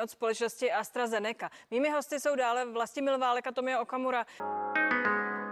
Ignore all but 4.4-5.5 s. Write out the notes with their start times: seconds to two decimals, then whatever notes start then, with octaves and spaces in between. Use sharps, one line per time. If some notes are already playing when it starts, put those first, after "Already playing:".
Already playing: G#2 F#3 C#4 G#4
4.76 D#4
4.91 B3
5.05 G#3
5.36 B3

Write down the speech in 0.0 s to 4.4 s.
od společnosti AstraZeneca. Mými hosty jsou dále Vlastimil Válek a Tomio Okamura.